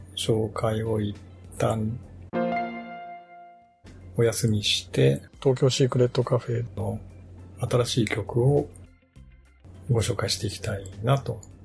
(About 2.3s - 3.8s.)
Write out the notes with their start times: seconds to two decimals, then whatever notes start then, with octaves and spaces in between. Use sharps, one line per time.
2.33 F3 A#3 F4 C5
2.52 F5 C7